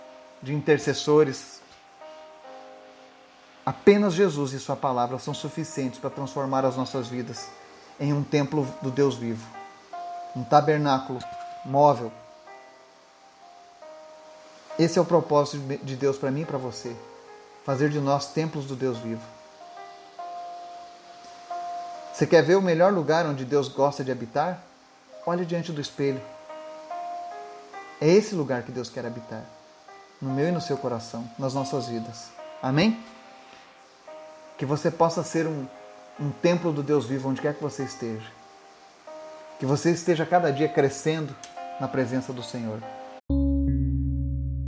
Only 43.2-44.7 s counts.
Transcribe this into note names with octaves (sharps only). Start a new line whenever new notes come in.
C#2 C#4
C3